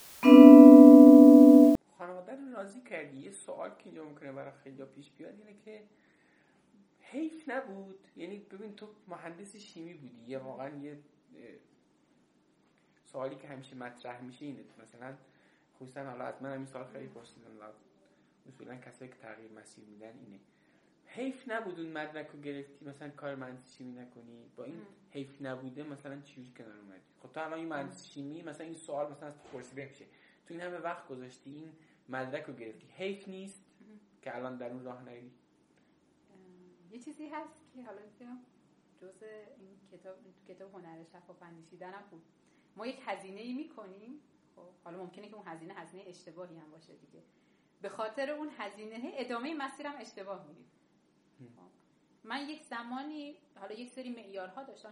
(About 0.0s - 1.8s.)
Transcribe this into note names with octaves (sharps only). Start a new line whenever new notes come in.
B3 C4 D4 B4 E5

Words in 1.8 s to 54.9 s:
خانواده رو راضی کردی؟ یه سوال که اینجا ممکنه برای خیلی پیش بیاد اینه که حیف نبود. یعنی ببین تو مهندس شیمی بودی. یه واقعا یه سوالی که همیشه مطرح میشه اینه. مثلا خصوصا حالا از من این سوال خیلی پرسیدن اصولا کسایی که تغییر مسیر میدن اینه. حیف نبود اون مدرک رو گرفتی؟ مثلا کار مهندسی شیمی نکنی؟ با این حیف نبوده مثلا چجوری کنار اومدی؟ خب تو الان این مهندسی شیمی مثلا این سوال مثلا از تو پرسیده میشه. تو این همه وقت گذاشتی این مدرک رو گرفتی. حیف نیست که الان در اون راه نری؟ یه چیزی هست که حالا جز این کتاب کتاب هنر شفاف اندیشیدنم بود. ما یک هزینه ای می‌کنیم. خب حالا ممکنه که اون هزینه هزینه اشتباهی هم باشه دیگه. به خاطر اون هزینه ادامه مسیرم اشتباه میریم خب. من یک زمانی حالا یک سری معیارها داشتم.